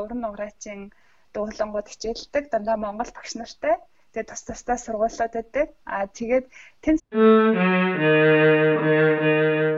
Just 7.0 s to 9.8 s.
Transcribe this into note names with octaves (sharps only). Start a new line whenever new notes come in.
A3
F#3
D#3
D#3
D#3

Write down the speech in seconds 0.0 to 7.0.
уран нуграачийн дуулангууд хичээлдэг дандаа монгол багш нартай. Тэгээ тус тусдаа сургуулиуд байдаг. Аа тэгээд тэнд